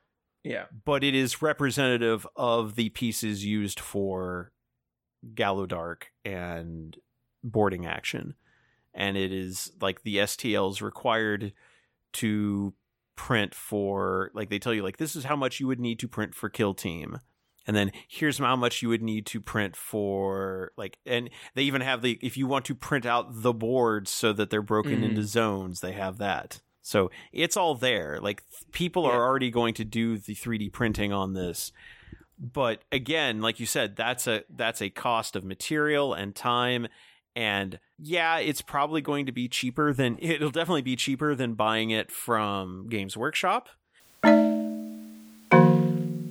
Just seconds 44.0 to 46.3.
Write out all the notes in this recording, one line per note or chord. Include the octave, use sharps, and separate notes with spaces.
A3 D#4 D5 E5
D#3 F3 A#3 F#4 C5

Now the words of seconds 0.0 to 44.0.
yeah, but it is representative of the pieces used for Gallowdark and boarding action, and it is like the STLs required to print for like they tell you like this is how much you would need to print for kill team. And then here's how much you would need to print for like and they even have the if you want to print out the boards so that they're broken into mm. zones they have that. So it's all there. Like th- people are already going to do the 3d printing on this. But again like you said that's a that's a cost of material and time and yeah, it's probably going to be cheaper than it'll definitely be cheaper than buying it from Games Workshop.